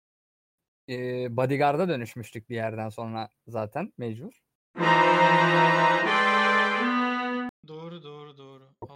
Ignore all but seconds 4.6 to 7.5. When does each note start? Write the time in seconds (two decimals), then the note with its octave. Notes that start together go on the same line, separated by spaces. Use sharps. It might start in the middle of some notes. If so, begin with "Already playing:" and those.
4.78 E3 F3 D#4 B4 C5 A#5
6.04 G#3 A4 B4 D5 G5 C6
6.78 B3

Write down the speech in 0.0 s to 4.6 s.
e, bodyguard'a dönüşmüştük bir yerden sonra zaten mecbur.